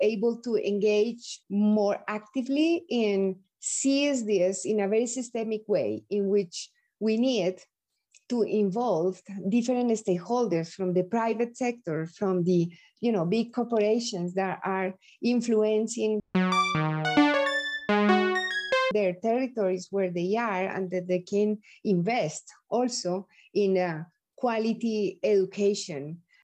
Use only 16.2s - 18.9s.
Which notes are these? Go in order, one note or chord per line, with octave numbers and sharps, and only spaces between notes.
F#3
D6
D#3
F#5
D4
C#5
A6
G#3
F#4
A#6
G#6
C5